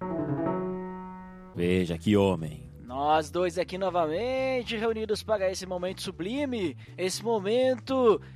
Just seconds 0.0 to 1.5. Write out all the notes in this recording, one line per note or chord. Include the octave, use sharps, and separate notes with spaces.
F#3
E3
D3
C#3
E3
F#3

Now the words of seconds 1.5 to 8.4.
Veja que homem. Nós dois aqui novamente reunidos para esse momento sublime, esse momento